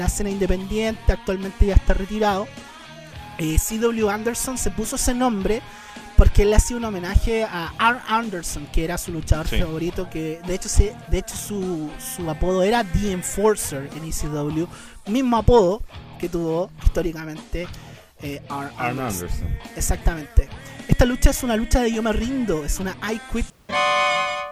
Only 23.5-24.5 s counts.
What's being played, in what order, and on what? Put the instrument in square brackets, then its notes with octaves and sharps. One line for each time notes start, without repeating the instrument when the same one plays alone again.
[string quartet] D5 F#5 C6 C#6 D#6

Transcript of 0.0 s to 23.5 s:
la escena independiente, actualmente ya está retirado. Eh, CW Anderson se puso ese nombre porque él le hacía un homenaje a R. Anderson, que era su luchador Sí. favorito, que de hecho, se, de hecho su, su apodo era The Enforcer en ECW, mismo apodo que tuvo históricamente eh. Arn. Anderson. Exactamente. Esta lucha es una lucha de yo me rindo, es una I quit